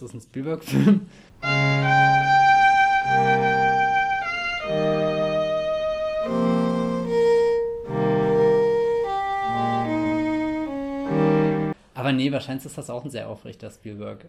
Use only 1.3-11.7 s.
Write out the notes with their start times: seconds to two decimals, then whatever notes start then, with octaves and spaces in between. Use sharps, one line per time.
1.45 C#3 G#3 F5
1.85 G5
2.26 G5
3.06 C3 G3 A#3 G5
3.46 G5
4.26 F5
4.66 D#3 G3 A#3 D#5
6.26 C3 F3 A#3 C5
7.07 A#4
7.87 C3 D#3 G3 A#3
8.27 A#4
9.08 G4
9.48 A#2 G#3
9.88 D#4
10.68 C#4
11.08 D#3 G3 A#3